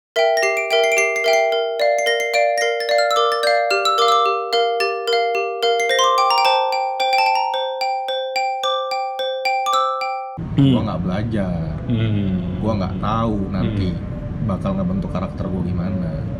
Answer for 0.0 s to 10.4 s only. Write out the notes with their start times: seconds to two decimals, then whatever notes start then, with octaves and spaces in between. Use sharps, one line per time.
0.16 A#4 E5 G5
0.37 A#6
0.43 G4 C7
0.57 D7
0.71 A#4 E5 G5 D7
0.84 C7
0.92 D7
0.97 G4 C7
1.16 C7
1.24 A#4 E5 G5
1.33 C7
1.52 A#4
1.80 D5 F5
1.99 C7
2.06 A#4 A#6
2.20 C7
2.34 D5 F5 D7
2.58 A#6
2.61 A#4 C7
2.80 A6
2.89 D5 F5
2.98 F6
3.11 E6
3.16 A#4 D6
3.32 A6
3.43 D5 F5 G6
3.70 G4 F6
3.85 E6
3.98 A#4 F5 D6
4.08 E6
4.12 D6
4.26 G4
4.53 A#4 F5
4.80 G4 A6
5.07 A#4
5.13 F5
5.35 G4
5.63 A#4 F5
5.80 C7
5.89 C5 A#6
5.99 C6
6.04 D6
6.18 G5 D6
6.31 A#5
6.38 G5
6.45 C5 A5
6.72 G5
7.00 C5 G5
7.13 G5
7.18 A5
7.26 G5
7.35 A#5
7.54 C5
7.81 G5
8.08 C5
8.36 G5
8.63 C5 D6
8.91 G5
9.19 C5
9.45 G5
9.66 D6
9.73 C5 E6
10.01 G5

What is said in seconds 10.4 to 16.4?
Hmm. gue nggak belajar, Hmm. gue nggak tahu nanti bakal ngebentuk karakter gue gimana.